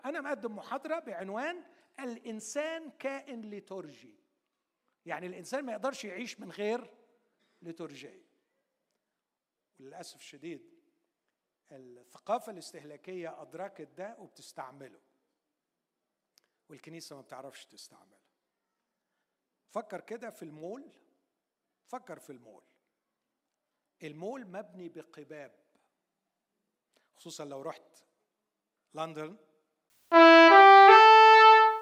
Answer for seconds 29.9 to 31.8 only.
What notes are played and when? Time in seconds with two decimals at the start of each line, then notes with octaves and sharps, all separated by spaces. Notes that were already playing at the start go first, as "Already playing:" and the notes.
30.13 E4
30.51 G4
30.88 A4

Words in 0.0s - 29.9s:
أنا مقدم محاضرة بعنوان الإنسان كائن ليتورجي. يعني الإنسان ما يقدرش يعيش من غير ليتورجيه وللأسف الشديد الثقافة الاستهلاكية أدركت ده وبتستعمله. والكنيسة ما بتعرفش تستعمله. فكر كده في المول. فكر في المول. المول مبني بقباب. خصوصا لو رحت لندن